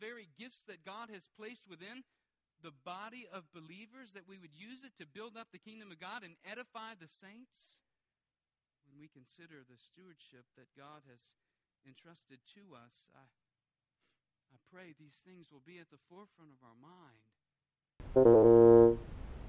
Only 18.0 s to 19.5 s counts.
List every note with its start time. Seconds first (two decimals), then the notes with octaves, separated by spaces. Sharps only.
18.16 C3
18.25 A#2
18.34 A2
18.43 A#2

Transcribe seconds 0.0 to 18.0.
very gifts that God has placed within the body of believers that we would use it to build up the kingdom of God and edify the saints? When we consider the stewardship that God has entrusted to us, I, I pray these things will be at the forefront of our mind.